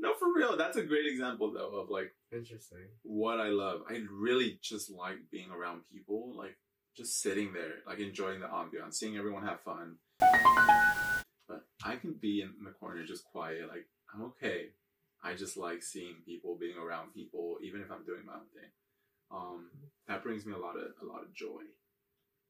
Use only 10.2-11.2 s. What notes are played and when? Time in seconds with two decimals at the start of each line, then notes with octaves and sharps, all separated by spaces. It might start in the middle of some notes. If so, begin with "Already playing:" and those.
10.22 F#5
10.34 A#6
10.45 C6
10.57 F#6
10.69 G#5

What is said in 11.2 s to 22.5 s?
But I can be in the corner just quiet, like I'm okay. I just like seeing people, being around people, even if I'm doing my own thing. Um, that brings me a lot of a lot of joy